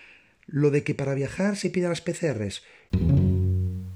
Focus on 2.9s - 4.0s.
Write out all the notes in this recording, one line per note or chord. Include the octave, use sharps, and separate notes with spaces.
F#2
E2
C#3
F#2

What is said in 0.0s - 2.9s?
Lo de que para viajar se pidan las PCRs